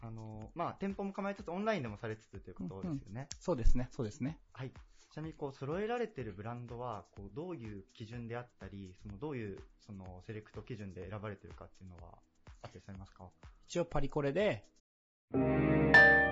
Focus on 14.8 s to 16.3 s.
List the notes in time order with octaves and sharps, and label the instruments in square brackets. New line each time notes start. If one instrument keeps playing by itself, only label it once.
[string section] C#2 D#3 [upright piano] C3
[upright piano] D5 D#5 G5 [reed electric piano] A6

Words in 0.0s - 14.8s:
あの、まあ、店舗も構えつつオンラインでもされつつということですよね。そうですね、そうですね。はい。ちなみに、こう、揃えられているブランドは、こう、どういう基準であったり、その、どういう、その、セレクト基準で選ばれているかっていうのは、あったりされますか？一応パリコレで、